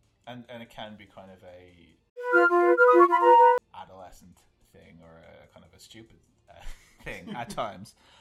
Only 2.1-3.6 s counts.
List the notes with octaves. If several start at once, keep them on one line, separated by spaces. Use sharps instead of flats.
B4
F4 F6
F4
B4
B4 F6
D#6
F4
C#6
F4 B5
B4 A#5
B4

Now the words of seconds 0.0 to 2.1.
and and it can be kind of a